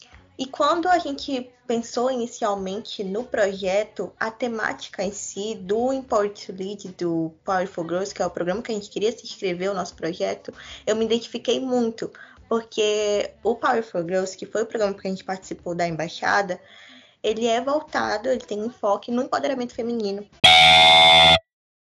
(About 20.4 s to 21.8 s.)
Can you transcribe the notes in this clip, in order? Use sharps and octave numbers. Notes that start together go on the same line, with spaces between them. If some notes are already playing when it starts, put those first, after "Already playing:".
E5 F#5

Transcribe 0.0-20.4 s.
E quando a gente pensou inicialmente no projeto, a temática em si do Import Lead do Powerful Growth, que é o programa que a gente queria se inscrever, o nosso projeto, eu me identifiquei muito, porque o Powerful Growth, que foi o programa que a gente participou da embaixada, ele é voltado, ele tem enfoque no empoderamento feminino.